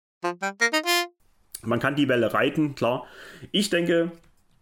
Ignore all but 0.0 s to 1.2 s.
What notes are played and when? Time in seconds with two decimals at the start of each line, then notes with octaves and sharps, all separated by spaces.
0.24 F3
0.42 G3
0.61 A#3
0.73 D#4
0.86 F4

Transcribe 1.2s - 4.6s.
Man kann die Welle reiten, klar. Ich denke,